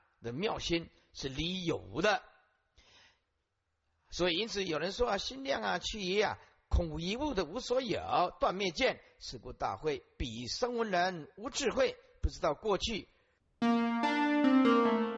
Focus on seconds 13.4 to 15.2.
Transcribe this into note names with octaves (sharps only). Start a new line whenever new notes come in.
A#3
D4
C4
A#3
A3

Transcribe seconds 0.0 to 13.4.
的妙心是离有无的，所以因此有人说啊，心量啊，趋于啊，空无一物的无所有断灭见，是故大会比声闻人无智慧，不知道过去、